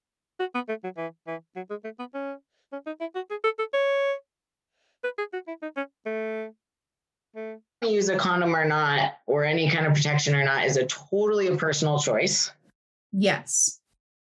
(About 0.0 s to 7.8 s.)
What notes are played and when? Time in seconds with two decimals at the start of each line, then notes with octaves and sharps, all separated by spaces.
0.40 F#4
0.55 B3
0.69 A3
0.84 F#3
0.98 E3
1.27 E3
1.56 F#3
1.70 G#3
1.84 A3
1.99 B3
2.14 C#4
2.73 C#4
2.87 D#4
3.00 E4
3.15 F#4
3.30 G#4
3.44 A4
3.59 A4
3.74 C#5
5.04 B4
5.18 G#4
5.33 F#4
5.48 E4
5.62 D#4
5.77 C#4
6.06 A3
7.36 A3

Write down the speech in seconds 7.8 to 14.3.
to use a condom or not, or any kind of protection or not, is a totally a personal choice. yes.